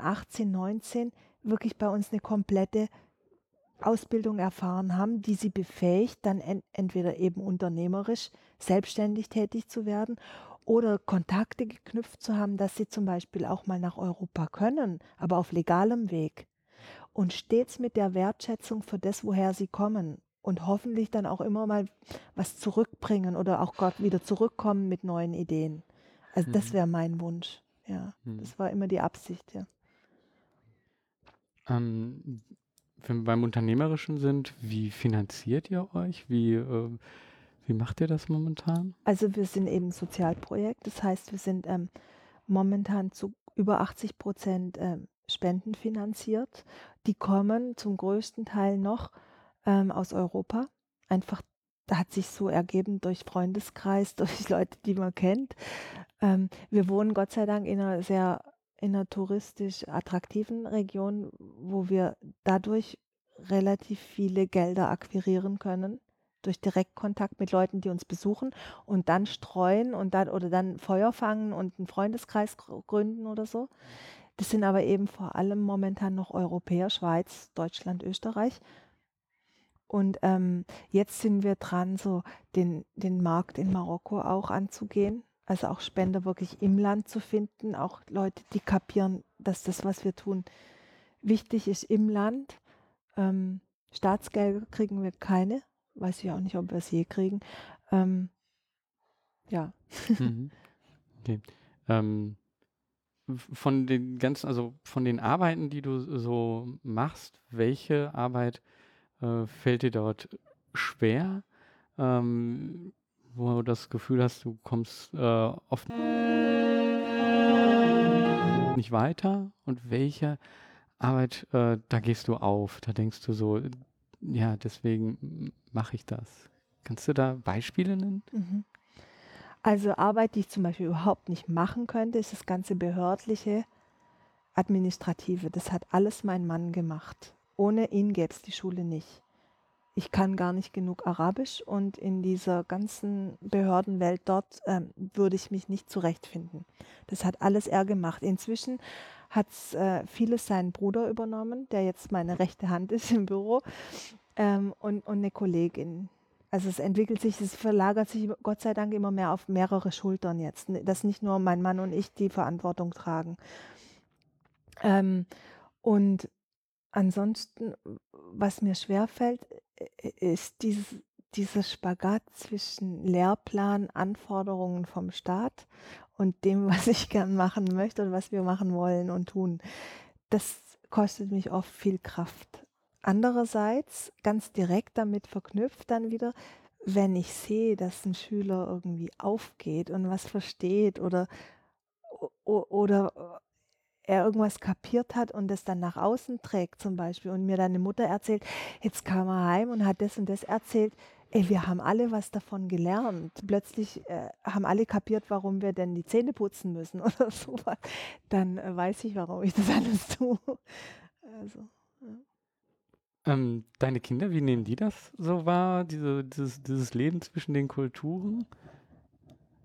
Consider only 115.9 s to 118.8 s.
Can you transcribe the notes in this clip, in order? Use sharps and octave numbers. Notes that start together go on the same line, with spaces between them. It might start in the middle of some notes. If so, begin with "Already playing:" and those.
Already playing: A#3
D#4
C#4
D#4
C#4
A#3 C#4
C4
C#4
C4
G#3
F3
D#3
F3 G#4
A#2
C3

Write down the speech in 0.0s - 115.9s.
18, 19 wirklich bei uns eine komplette Ausbildung erfahren haben, die sie befähigt, dann en entweder eben unternehmerisch selbstständig tätig zu werden oder Kontakte geknüpft zu haben, dass sie zum Beispiel auch mal nach Europa können, aber auf legalem Weg. Und stets mit der Wertschätzung für das, woher sie kommen. Und hoffentlich dann auch immer mal was zurückbringen oder auch Gott wieder zurückkommen mit neuen Ideen. Also das Mhm. wäre mein Wunsch. Ja, Mhm. das war immer die Absicht, ja. Ähm, wenn beim Unternehmerischen sind, wie finanziert ihr euch? Wie, äh, wie macht ihr das momentan? Also wir sind eben Sozialprojekt. Das heißt, wir sind ähm, momentan zu über 80 Prozent ähm, spendenfinanziert. Die kommen zum größten Teil noch ähm, aus Europa. Einfach, da hat sich so ergeben durch Freundeskreis, durch Leute, die man kennt. Ähm, wir wohnen Gott sei Dank in einer sehr in einer touristisch attraktiven Region, wo wir dadurch relativ viele Gelder akquirieren können durch Direktkontakt mit Leuten, die uns besuchen und dann streuen und dann oder dann Feuer fangen und einen Freundeskreis gr- gründen oder so. Das sind aber eben vor allem momentan noch Europäer, Schweiz, Deutschland, Österreich. Und ähm, jetzt sind wir dran, so den, den Markt in Marokko auch anzugehen. Also auch Spender wirklich im Land zu finden, auch Leute, die kapieren, dass das, was wir tun, wichtig ist im Land. Ähm, Staatsgelder kriegen wir keine, weiß ich auch nicht, ob wir es je kriegen. Ähm, ja, Mhm. Okay. Ähm, von den ganzen, also von den Arbeiten, die du so machst, welche Arbeit äh, fällt dir dort schwer? Ähm, wo du das Gefühl hast, du kommst äh, oft